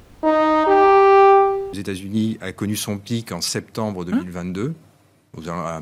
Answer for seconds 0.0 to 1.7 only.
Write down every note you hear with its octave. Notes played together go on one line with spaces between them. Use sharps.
D#4
G4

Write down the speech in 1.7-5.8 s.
États-Unis a connu son pic en septembre 2022 un